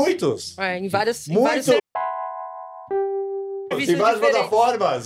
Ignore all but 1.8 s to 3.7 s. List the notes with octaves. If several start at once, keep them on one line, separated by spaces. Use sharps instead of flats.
E5 F#5 G#5 B5 C6
G4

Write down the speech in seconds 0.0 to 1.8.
Muitos! É, em, várias, em vários Muitos!